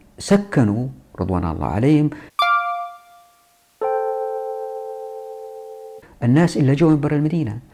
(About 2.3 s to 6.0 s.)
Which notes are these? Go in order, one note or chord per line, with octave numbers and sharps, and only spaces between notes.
F5 D6
A4 C5 G5